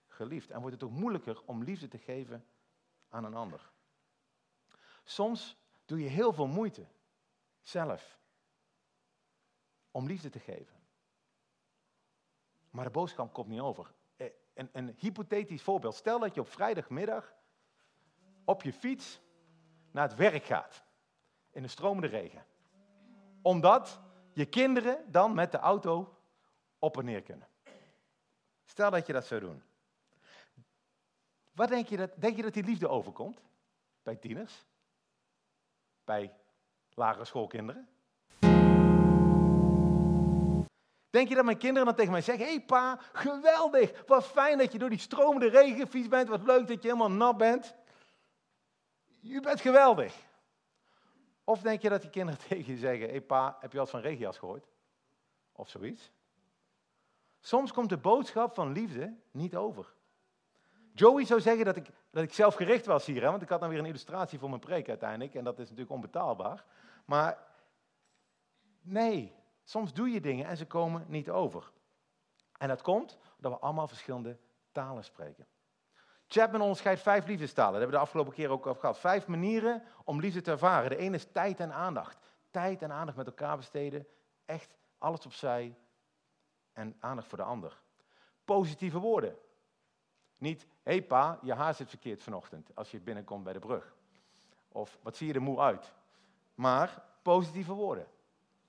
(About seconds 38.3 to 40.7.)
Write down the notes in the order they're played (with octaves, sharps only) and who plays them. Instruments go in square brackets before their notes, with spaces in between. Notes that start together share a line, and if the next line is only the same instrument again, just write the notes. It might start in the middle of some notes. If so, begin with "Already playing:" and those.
[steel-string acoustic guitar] D#2 A2 C#3 F3 G#3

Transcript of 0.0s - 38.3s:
geliefd. En wordt het ook moeilijker om liefde te geven aan een ander. Soms doe je heel veel moeite zelf om liefde te geven. Maar de boodschap komt niet over. Eh, een, een hypothetisch voorbeeld. Stel dat je op vrijdagmiddag op je fiets naar het werk gaat. In de stromende regen. Omdat je kinderen dan met de auto op en neer kunnen. Stel dat je dat zou doen. Wat denk je dat, denk je dat die liefde overkomt? Bij tieners? bij lagere schoolkinderen.